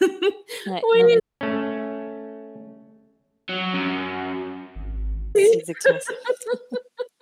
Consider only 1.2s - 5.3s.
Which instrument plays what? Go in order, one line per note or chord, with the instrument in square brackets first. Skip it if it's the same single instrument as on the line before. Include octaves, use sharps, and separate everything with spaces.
[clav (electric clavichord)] A3 C#4
[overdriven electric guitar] F#3
F#2
[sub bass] G#1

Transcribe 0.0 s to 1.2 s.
Oui,